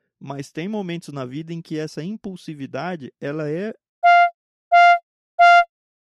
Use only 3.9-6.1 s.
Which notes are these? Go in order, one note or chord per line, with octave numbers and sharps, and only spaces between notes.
F5
F5
F5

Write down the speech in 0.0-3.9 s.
mas tem momentos na vida em que essa impulsividade, ela é